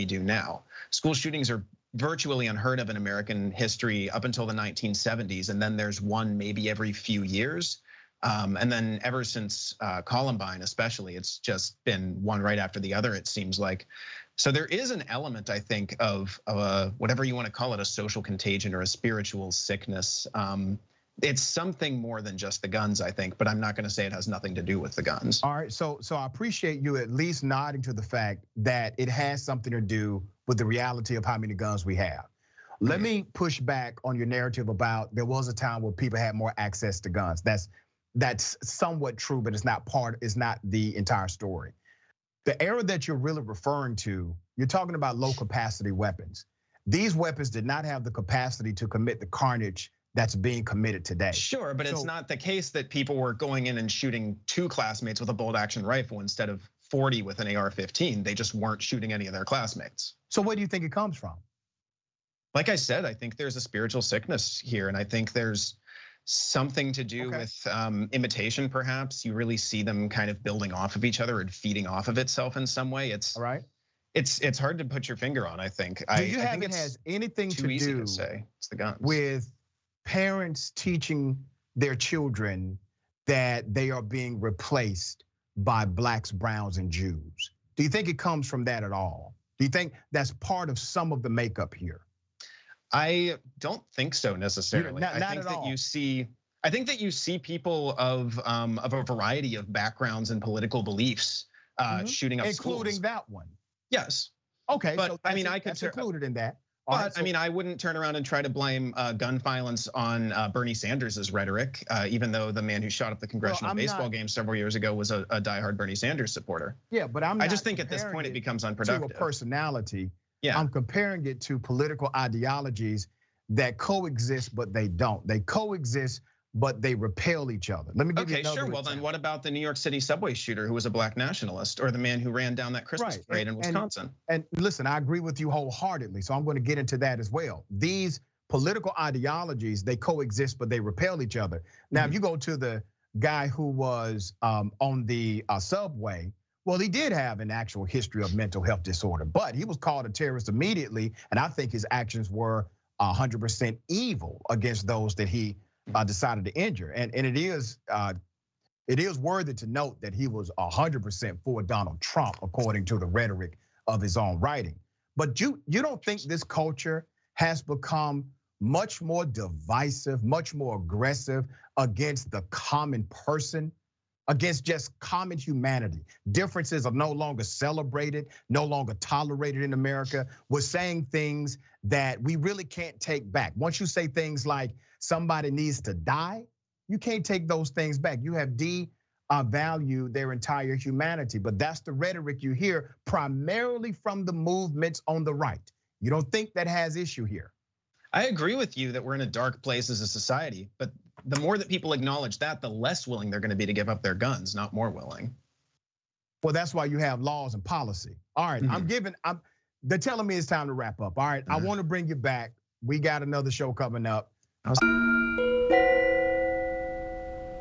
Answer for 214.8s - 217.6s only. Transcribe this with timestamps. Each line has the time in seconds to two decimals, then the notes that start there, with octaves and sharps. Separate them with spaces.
214.81 A#3 E4 F6 D7
215.38 B4
215.70 E4 C5 F#5 B6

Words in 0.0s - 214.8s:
do now. School shootings are virtually unheard of in American history up until the 1970s, and then there's one maybe every few years. Um, and then ever since uh, Columbine, especially, it's just been one right after the other. It seems like. So there is an element, I think, of, of a, whatever you want to call it, a social contagion or a spiritual sickness. Um, it's something more than just the guns, I think, but I'm not going to say it has nothing to do with the guns. All right, so so I appreciate you at least nodding to the fact that it has something to do with the reality of how many guns we have. Let me push back on your narrative about there was a time where people had more access to guns. That's that's somewhat true, but it's not part, it's not the entire story. The era that you're really referring to, you're talking about low capacity weapons. These weapons did not have the capacity to commit the carnage that's being committed today. Sure, but so, it's not the case that people were going in and shooting two classmates with a bolt action rifle instead of 40 with an AR 15. They just weren't shooting any of their classmates. So, where do you think it comes from? Like I said, I think there's a spiritual sickness here, and I think there's something to do okay. with um, imitation, perhaps. You really see them kind of building off of each other and feeding off of itself in some way. It's all right. It's it's hard to put your finger on. I think. Do I, you I have it has anything to do to say? It's the guns with parents teaching their children that they are being replaced by blacks, browns, and Jews. Do you think it comes from that at all? Do you think that's part of some of the makeup here? I don't think so necessarily. Not, not I think that all. you see I think that you see people of um, of a variety of backgrounds and political beliefs uh, mm-hmm. shooting up including schools. that one. Yes. Okay, but so I mean, I could That's included in that. But right, so, I mean, I wouldn't turn around and try to blame uh, gun violence on uh, Bernie Sanders' rhetoric, uh, even though the man who shot up the congressional well, baseball not, game several years ago was a, a diehard Bernie Sanders supporter. Yeah, but I'm. I just think at this point it becomes unproductive. To a personality. Yeah. I'm comparing it to political ideologies that coexist, but they don't. They coexist, but they repel each other. Let me give okay, you Okay, sure. Well, then what about the New York City subway shooter who was a black nationalist or the man who ran down that Christmas right. parade and, in Wisconsin? And, and listen, I agree with you wholeheartedly. So I'm going to get into that as well. These political ideologies, they coexist, but they repel each other. Now, mm-hmm. if you go to the guy who was um, on the uh, subway, well, he did have an actual history of mental health disorder, but he was called a terrorist immediately. And I think his actions were 100% evil against those that he uh, decided to injure. And, and it is uh, it is worthy to note that he was 100% for Donald Trump, according to the rhetoric of his own writing. But you you don't think this culture has become much more divisive, much more aggressive against the common person? Against just common humanity. Differences are no longer celebrated, no longer tolerated in America. We're saying things that we really can't take back. Once you say things like somebody needs to die, you can't take those things back. You have devalued their entire humanity. But that's the rhetoric you hear primarily from the movements on the right. You don't think that has issue here? I agree with you that we're in a dark place as a society, but the more that people acknowledge that, the less willing they're going to be to give up their guns, not more willing. Well, that's why you have laws and policy. All right, mm-hmm. I'm giving. I'm. They're telling me it's time to wrap up. All right, mm-hmm. I want to bring you back. We got another show coming up. I was